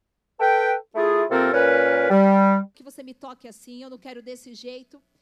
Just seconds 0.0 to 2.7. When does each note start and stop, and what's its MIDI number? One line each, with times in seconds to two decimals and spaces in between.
0.40 0.74 69
0.40 0.74 71
0.40 0.74 79
0.96 1.24 57
0.96 1.24 64
0.96 1.24 65
0.96 1.24 68
1.30 1.51 48
1.30 1.51 58
1.30 1.51 60
1.30 1.51 65
1.30 1.51 69
1.30 1.51 70
1.53 2.08 46
1.53 2.08 61
1.53 2.08 70
1.53 2.08 71
2.10 2.58 55